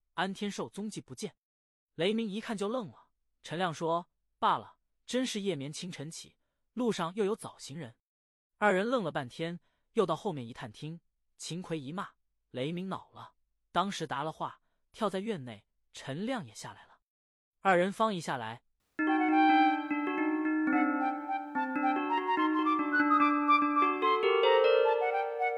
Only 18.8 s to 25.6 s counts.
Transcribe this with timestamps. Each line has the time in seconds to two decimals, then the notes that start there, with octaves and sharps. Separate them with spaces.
18.99 D#4
19.07 F#4 G5
19.19 F#5
19.29 D#4 G5
19.49 D4
19.91 D4
20.07 F#4
20.18 D#4
20.45 D#4
20.67 C4
20.73 D4 F#5
21.00 G5
21.28 G5
21.55 C4 A5
21.76 D4
21.83 G5
21.96 F#4
22.10 A#5
22.18 F#4
22.27 A#5
22.37 D#4 C6
22.54 C6
22.59 F#4
22.65 D6
22.79 D4
22.93 F#6
23.00 D4
23.10 D#6
23.20 D4 D6
23.48 D6
23.62 D4
23.75 D6
23.82 F#4
24.02 F#4 A4 C6
24.23 G4 A#4
24.43 A4 C5 A#5
24.64 A#4 D5
24.85 A5
25.01 F#5
25.13 G5
25.40 F#5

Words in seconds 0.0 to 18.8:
安天寿踪迹不见。雷鸣一看就愣了。陈亮说：“罢了，真是夜眠清晨起，路上又有早行人。”二人愣了半天，又到后面一探听。秦奎一骂，雷鸣恼了，当时答了话，跳在院内。陈亮也下来了。二人方一下来，